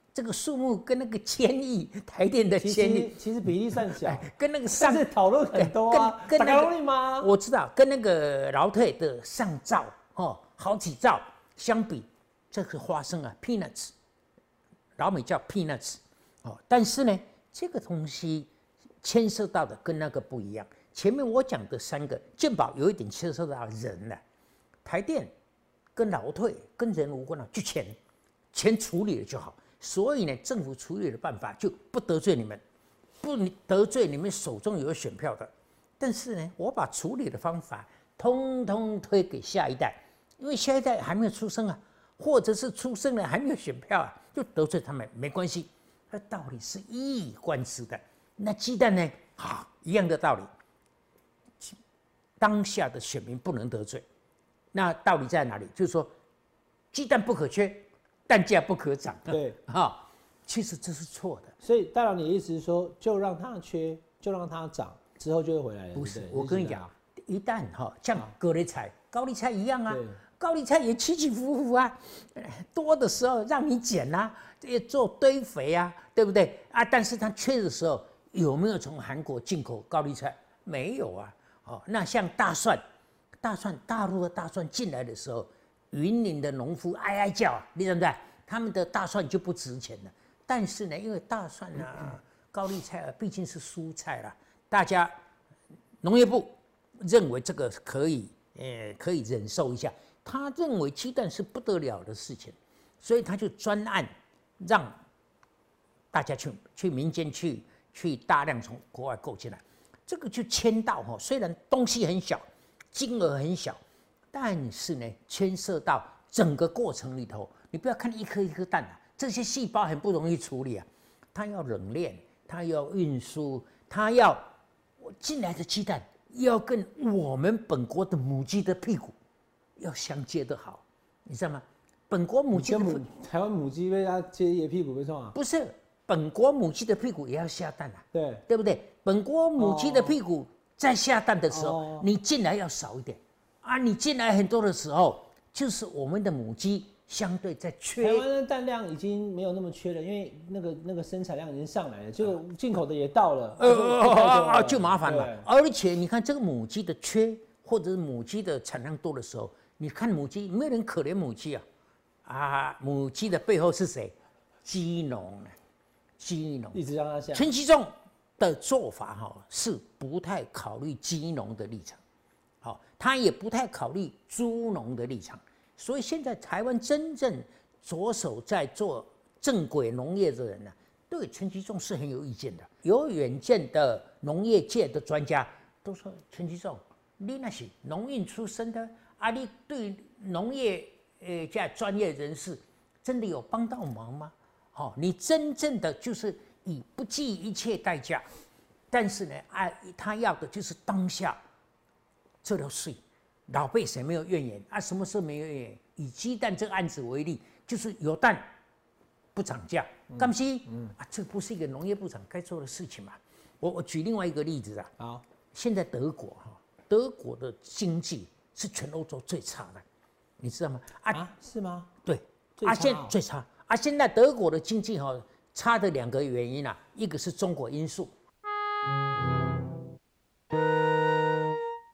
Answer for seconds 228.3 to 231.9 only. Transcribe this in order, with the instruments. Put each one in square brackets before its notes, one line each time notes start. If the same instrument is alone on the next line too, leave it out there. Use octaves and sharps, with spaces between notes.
[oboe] G#4
[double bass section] C#3
F#2 C3 E3
[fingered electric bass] D#3 [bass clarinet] A#4 [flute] B4 [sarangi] A#5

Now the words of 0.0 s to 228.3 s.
这个数目跟那个千亿台电的其千亿，其实比例算小，哎，跟那个但上是讨论很多啊。跟跟那个打高你吗？我知道跟那个劳退的上兆哦，好几兆相比，这个花生啊，peanuts，老美叫 peanuts 哦，但是呢，这个东西牵涉到的跟那个不一样。前面我讲的三个健保有一点牵涉到人了，台电跟劳退跟人无关了，就钱，钱处理了就好。所以呢，政府处理的办法就不得罪你们，不得罪你们手中有选票的。但是呢，我把处理的方法通通推给下一代，因为下一代还没有出生啊，或者是出生了还没有选票啊，就得罪他们没关系。那道理是一以贯之的。那鸡蛋呢？好，一样的道理。当下的选民不能得罪，那道理在哪里？就是说，鸡蛋不可缺，蛋价不可涨。对， 哈，其实这是错的。所以大佬，你的意思是说，就让它缺，就让它涨，之后就会回来了。不是我跟你讲，，一旦哈像格雷菜、高丽菜一样啊，高丽菜也起起伏伏啊，呃多的时候让你捡啦、也做堆肥啊，对不对啊？但是它缺的时候，有没有从韩国进口高丽菜？没有啊。哦，那像大蒜，大蒜大陆的大蒜进来的时候，云林的农夫哀哀叫啊，你知不知道？他们的大蒜就不值钱了。但是呢，因为大蒜啊、高丽菜啊，毕竟是蔬菜啦，大家农业部认为这个可以，呃，可以忍受一下。他认为鸡蛋是不得了的事情，所以他就专案让大家去去民间去去大量从国外购进来，这个就签到哈。虽然东西很小，金额很小，但是呢，牵涉到整个过程里头，你不要看一颗一颗蛋啊，这些细胞很不容易处理啊，它要冷链，它要运输，它要我进来的鸡蛋要跟我们本国的母鸡的屁股要相接的好，你知道吗？本国母鸡台湾母鸡被它接野屁股，没错啊。不是本国母鸡的屁股也要下蛋啊，对，对不对？本国母鸡的屁股在下蛋的时候，哦你进来要少一点啊，你进来很多的时候，就是我们的母鸡相对在缺台缺湾的蛋量已经没有那么缺了，因为那个那个生产量已经上来了，就进口的也到了，呃就麻烦了。而且你看这个母鸡的缺，或者是母鸡的产量多的时候，你看母鸡，没有人可怜母鸡啊，啊，母鸡的背后是谁？鸡农呢，鸡农。一直让它下。陈其仲的做法哈、是不太考虑鸡农的立场，好、他也不太考虑猪农的立场，所以现在台湾真正着手在做正轨农业的人呢，对陈其仲是很有意见的。有远见的农业界的专家都说，陈其仲，你那是农运出身的，啊，你对农业呃这专业人士真的有帮到忙吗？哦，你真正的就是以不计一切代价，但是呢，啊，他要的就是当下这条税，老辈谁没有怨言啊，什么事没有怨言？以鸡蛋这个案子为例，就是有蛋不涨价，干西、啊，这不是一个农业部长该做的事情嘛？我我举另外一个例子啊，好，现在德国哈，德国的经济是全欧洲最差的，你知道吗？啊，啊，是吗？对，啊，最差哦现最差啊！现在德国的经济哈、差的两个原因啊，一个是中国因素